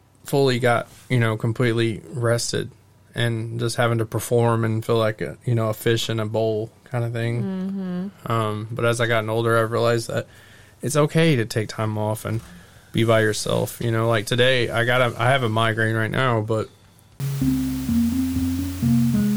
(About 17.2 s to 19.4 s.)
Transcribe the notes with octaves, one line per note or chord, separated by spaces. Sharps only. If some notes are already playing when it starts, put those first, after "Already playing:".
Already playing: C#3
C#2 C4
F2 A#3
C4
F2 C4
C#4
C3 A#3
G#3